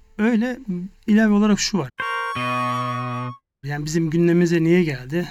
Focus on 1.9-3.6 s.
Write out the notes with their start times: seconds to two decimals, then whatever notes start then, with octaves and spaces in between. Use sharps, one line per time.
2.00 A#4 C5 C#6
2.36 B2 D#5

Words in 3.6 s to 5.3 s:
Yani bizim gündemimize niye geldi?